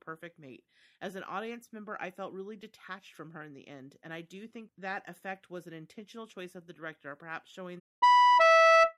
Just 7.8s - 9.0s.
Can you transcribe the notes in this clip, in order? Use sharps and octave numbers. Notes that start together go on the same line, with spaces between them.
B5
E5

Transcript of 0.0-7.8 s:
perfect mate. As an audience member, I felt really detached from her in the end, and I do think that effect was an intentional choice of the director, perhaps showing